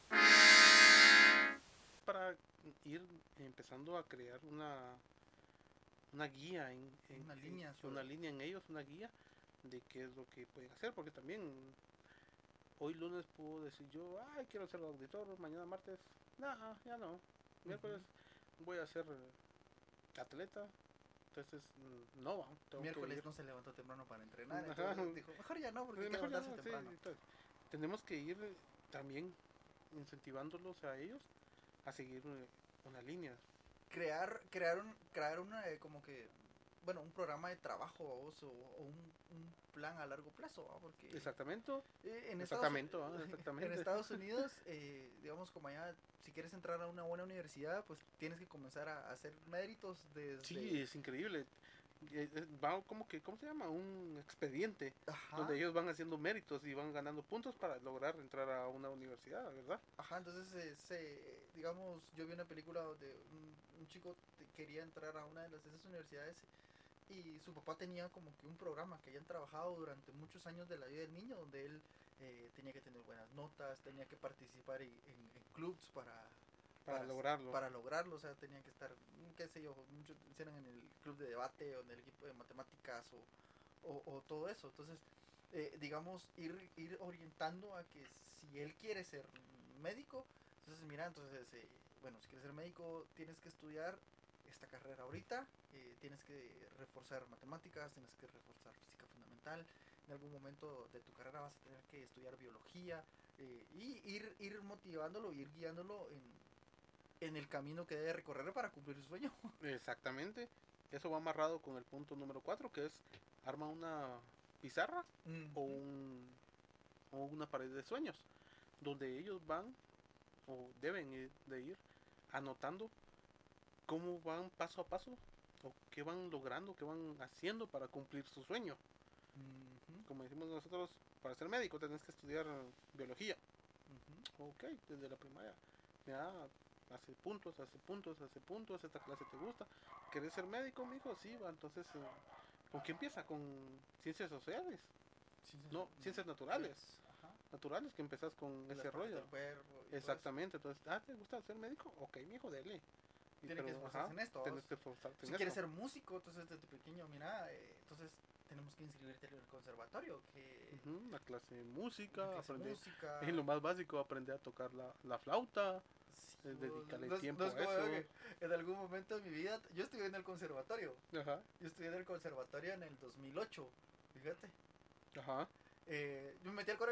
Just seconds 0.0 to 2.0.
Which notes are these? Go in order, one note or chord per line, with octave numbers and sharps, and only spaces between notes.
G#3 A3 C#4 D#4 F4 G#4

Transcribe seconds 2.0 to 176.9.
para ir empezando a crear una una guía en, en- Una línea en- sobre- una línea en ellos, una guía de qué es lo que pueden hacer, porque también hoy lunes puedo decir yo, ay, quiero ser auditor, mañana martes, no, ya no, miércoles voy a ser atleta, entonces mm, no, tengo Miércoles no se levantó temprano para entrenar. Entonces dijo, mejor ya no, porque mejor ya no, sí, temprano. entonces, tenemos que ir también incentivándolos a ellos a seguir eh, una línea. crear crear un crear una eh, como que bueno un programa de trabajo o, o un, un plan a largo plazo ¿va? porque Exactamente. eh, en Exactamente, Estados, exactamente. en Estados Unidos eh, digamos como allá si quieres entrar a una buena universidad pues tienes que comenzar a hacer méritos desde Sí, es increíble. Eh, eh, Va como que, ¿cómo se llama? Un expediente ajá, donde ellos van haciendo méritos y van ganando puntos para lograr entrar a una universidad, ¿verdad? ajá entonces se- digamos yo vi una película donde un, un chico te- quería entrar a una de las de esas universidades y su papá tenía como que un programa que habían trabajado durante muchos años de la vida del niño, donde él eh, tenía que tener buenas notas, tenía que participar en, en- en clubs para, Para, lograrlo. para lograrlo, o sea, tenía que estar, qué sé yo, muchos eran en el club de debate o en el equipo de matemáticas o, o, o todo eso. Entonces, eh, digamos, ir, ir orientando a que si él quiere ser médico, entonces mira, entonces, eh, bueno, si quieres ser médico, tienes que estudiar esta carrera ahorita, eh, tienes que reforzar matemáticas, tienes que reforzar física fundamental, en algún momento de tu carrera vas a tener que estudiar biología eh, y ir, ir motivándolo, ir guiándolo en, en el camino que debe recorrer para cumplir su sueño. Exactamente. Eso va amarrado con el punto número 4, que es arma una pizarra o, un, o una pared de sueños, donde ellos van o deben ir- de ir anotando cómo van paso a paso o qué van logrando, qué van haciendo para cumplir su sueño. Como decimos nosotros, para ser médico tenés que estudiar biología. ujú. Ok, desde la primaria. Ya, hace puntos, hace puntos, hace puntos, esta clase te gusta. ¿Querés ser médico, mijo? Sí, va, entonces, eh, ¿con qué empieza? Con ciencias sociales, Ciencias- No, ciencias naturales. Ajá. naturales, que empezás con ese rollo. cuerpo Exactamente, entonces, ah, ¿te gusta ser médico? Ok, mijo, dele. Y tiene que esforzarse ajá, en esto. Tienes vos. que esforzarte Si en quieres esto. ser músico, entonces desde pequeño, mira, eh, entonces tenemos que inscribirte en el conservatorio, que Ujú, Una clase de música, clase aprender. música. Es lo más básico, aprender a tocar la, la flauta. Sí, vos, dedicarle no tiempo no es a eso. que en algún momento de mi vida, yo estudié en el conservatorio. Ajá, Yo estudié en el conservatorio en el 2008, fíjate. ajá. Eh, yo me metí al coro